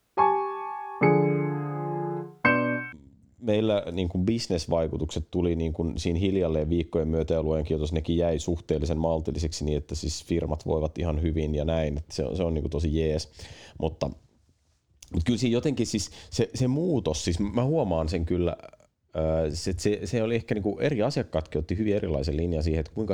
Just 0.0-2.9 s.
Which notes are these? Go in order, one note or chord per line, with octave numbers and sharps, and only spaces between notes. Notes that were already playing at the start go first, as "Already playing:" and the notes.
G4 G#5 A5 C#6
D3 F3 G#4 C#7
B2 D4 C6 G6 C#7 E7